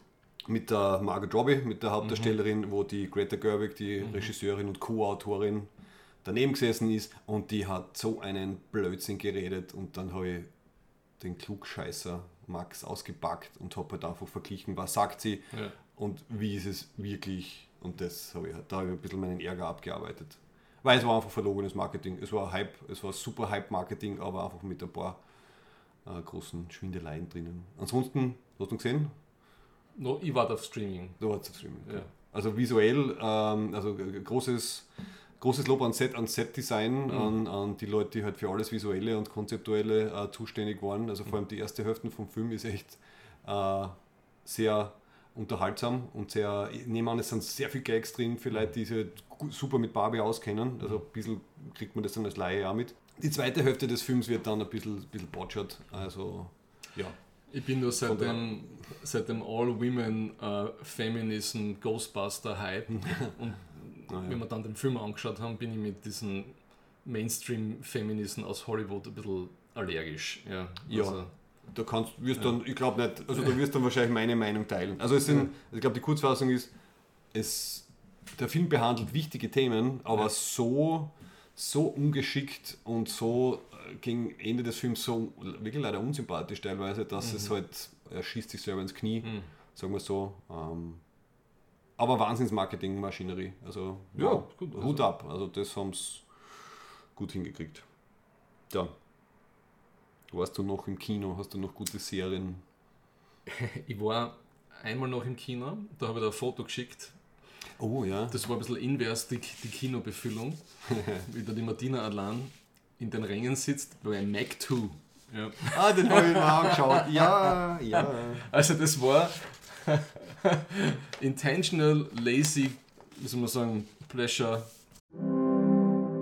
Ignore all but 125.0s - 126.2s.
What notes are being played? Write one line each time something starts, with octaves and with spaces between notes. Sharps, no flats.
E3 G3 C4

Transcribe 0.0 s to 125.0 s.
mit der Margot Robbie, mit der Hauptdarstellerin, wo die Greta Gerwig, die Regisseurin und Co-Autorin, daneben gesessen ist und die hat so einen Blödsinn geredet und dann habe ich den Klugscheißer Max ausgepackt und habe halt einfach verglichen, was sagt sie Ja. und wie ist es wirklich und das habe ich, da habe ich ein bisschen meinen Ärger abgearbeitet. Weil es war einfach verlogenes Marketing. Es war Hype, es war super Hype-Marketing, aber einfach mit ein paar äh, großen Schwindeleien drinnen. Ansonsten, hast du gesehen? No, ich warte auf Streaming. Du hast es Streaming. Ja. Also visuell, ähm, also großes, großes Lob an Set, an Set-Design, an, an die Leute, die halt für alles Visuelle und Konzeptuelle äh, zuständig waren. Also vor allem die erste Hälfte vom Film ist echt äh, sehr unterhaltsam und sehr, ich nehme an, es sind sehr viele Gags drin für Leute, die sich super mit Barbie auskennen. Also ein bisschen kriegt man das dann als Laie auch mit. Die zweite Hälfte des Films wird dann ein bisschen, bisschen botschert. Also ja. Ich bin nur seit dem, seit dem All-Women-Feminism Ghostbuster-Hype und Ah, ja. wenn wir dann den Film angeschaut haben, bin ich mit diesen Mainstream-Feministen aus Hollywood ein bisschen allergisch. Ja, Ja. Also, Da kannst wirst dann, ich glaube nicht, also da wirst du dann wahrscheinlich meine Meinung teilen. Also es sind, Ja. also ich glaube die Kurzfassung ist, es, der Film behandelt wichtige Themen, aber Ja. so, so ungeschickt und so äh, gegen Ende des Films so wirklich leider unsympathisch teilweise, dass Mhm. es halt, er schießt sich selber ins Knie, sagen wir so. Ähm, aber Wahnsinns-Marketing-Maschinerie. Also Ja, wow, gut, also- Hut ab. Also das haben sie gut hingekriegt. Ja. Warst du noch im Kino? Hast du noch gute Serien? Ich war einmal noch im Kino, da habe ich da ein Foto geschickt. Oh ja. Das war ein bisschen invers die, die Kinobefüllung, da die Martina allein in den Rängen sitzt bei Mac 2. Ja. Ah, den habe ich mir angeschaut. Ja, ja. Also das war intentional, lazy, wie soll man sagen, pleasure